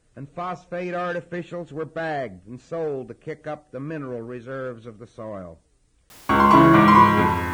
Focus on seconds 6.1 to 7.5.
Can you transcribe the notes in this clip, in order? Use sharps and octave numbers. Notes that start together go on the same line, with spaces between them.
C#2 C#6
C6
C#3 E3 B5 C#6
G#2 D6
C#6
C6
F3 B5 C#6
F2